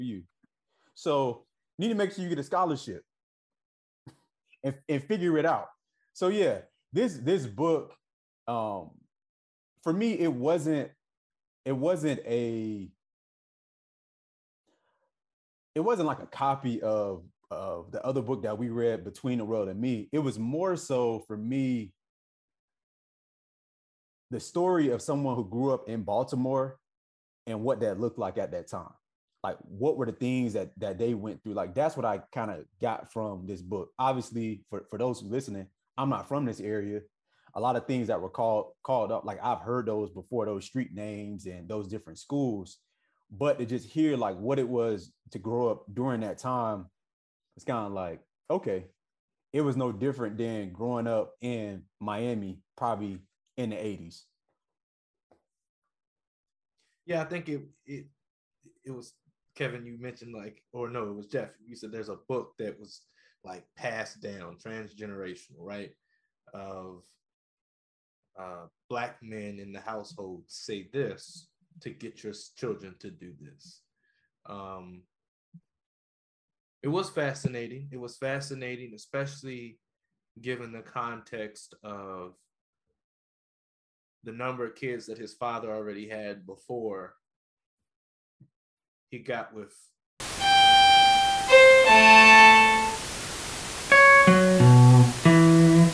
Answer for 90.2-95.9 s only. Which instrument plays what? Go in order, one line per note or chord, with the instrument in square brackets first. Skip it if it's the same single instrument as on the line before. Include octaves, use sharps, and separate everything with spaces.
[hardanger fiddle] G5
C5
A3 A5
[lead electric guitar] C#5
F#3
B2
E3